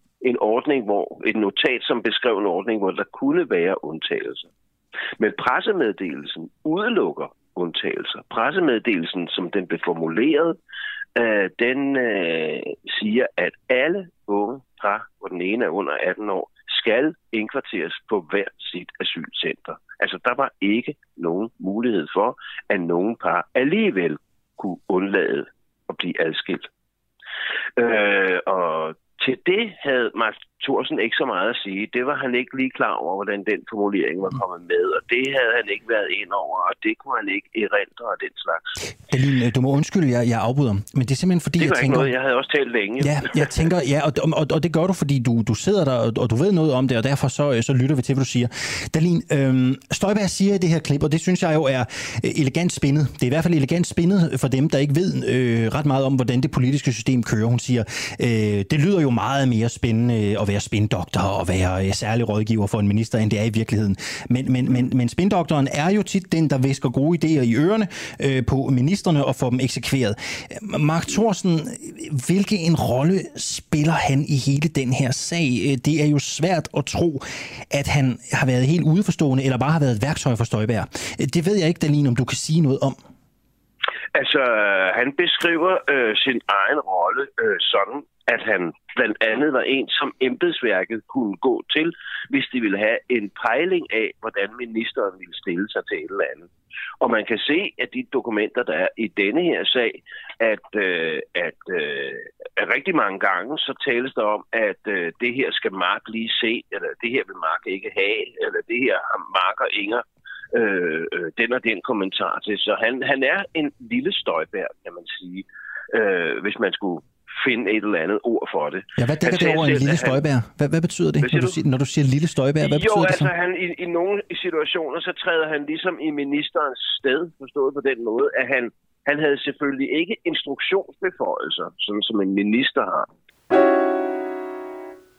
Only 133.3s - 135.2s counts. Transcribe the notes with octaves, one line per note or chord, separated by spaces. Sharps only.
C#4 D#4 E4 F#4 G4 C#5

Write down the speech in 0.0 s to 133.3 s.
En ordning, hvor et notat, som beskrev en ordning, hvor der kunne være undtagelser. Men pressemeddelelsen udelukker undtagelser. Pressemeddelelsen, som den blev formuleret, øh, den øh, siger, at alle unge par, hvor den ene er under 18 år, skal indkvarteres på hver sit asylcenter. Altså, der var ikke nogen mulighed for, at nogen par alligevel kunne undlade at blive adskilt. Øh, og til det havde Mark Thorsen ikke så meget at sige. Det var han ikke lige klar over, hvordan den formulering var kommet med, og det havde han ikke været ind over, og det kunne han ikke erindre og den slags. Dalin, du må undskylde, jeg, jeg afbryder, men det er simpelthen fordi, det jeg tænker... Noget. Jeg havde også talt længe. Ja, jeg tænker, ja, og, og, og det gør du, fordi du, du sidder der, og du ved noget om det, og derfor så, så lytter vi til, hvad du siger. Dalin, øhm, Støjberg siger i det her klip, og det synes jeg jo er øh, elegant spændet. Det er i hvert fald elegant spændet for dem, der ikke ved øh, ret meget om, hvordan det politiske system kører. Hun siger, øh, det lyder jo meget mere spændende at være spindoktor og være øh, særlig rådgiver for en minister, end det er i virkeligheden. Men, men, men, men spindoktoren er jo tit den, der væsker gode idéer i ørerne øh, på ministerne og får dem eksekveret. Mark Thorsen, hvilken en rolle spiller han i hele den her sag? Øh, det er jo svært at tro, at han har været helt udeforstående, eller bare har været et værktøj for Støjbær. Øh, det ved jeg ikke, Dalin, om du kan sige noget om. Altså, han beskriver øh, sin egen rolle øh, sådan, at han blandt andet var en, som embedsværket kunne gå til, hvis de ville have en pejling af, hvordan ministeren ville stille sig til et eller andet. Og man kan se, at de dokumenter, der er i denne her sag, at, øh, at, øh, at rigtig mange gange, så tales der om, at øh, det her skal Mark lige se, eller det her vil Mark ikke have, eller det her har Mark og Inger øh, øh, den og den kommentar til. Så han, han er en lille støjbær, kan man sige, øh, hvis man skulle finde et eller andet ord for det. Ja, hvad dækker det over en lille støjbær? Hvad, hvad betyder det, når du, siger, når du siger lille støjbær? Hvad jo, betyder det altså så? han, i, i nogle situationer, så træder han ligesom i ministerens sted, forstået på den måde, at han, han havde selvfølgelig ikke instruktionsbeføjelser, sådan som en minister har.